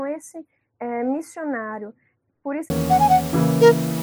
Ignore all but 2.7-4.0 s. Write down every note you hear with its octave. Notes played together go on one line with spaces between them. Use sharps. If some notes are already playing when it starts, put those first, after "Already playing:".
Already playing: E2 D#3 A#3 C#4
F#5
G#5
F#5
C#3 E3 A#3 E4
A#4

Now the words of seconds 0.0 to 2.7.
esse é, missionário. Por isso